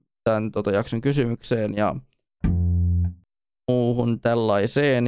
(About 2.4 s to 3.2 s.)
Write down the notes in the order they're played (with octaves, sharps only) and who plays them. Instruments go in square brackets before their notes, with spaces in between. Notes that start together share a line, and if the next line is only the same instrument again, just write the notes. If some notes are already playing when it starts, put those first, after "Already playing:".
[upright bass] F2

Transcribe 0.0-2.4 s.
tämän tota, jakson kysymykseen ja